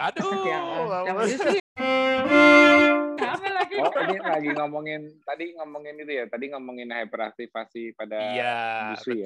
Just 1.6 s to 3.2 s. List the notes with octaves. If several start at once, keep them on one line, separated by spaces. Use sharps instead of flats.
C4
D4 F4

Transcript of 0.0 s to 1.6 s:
Aduh. Ya, menyusui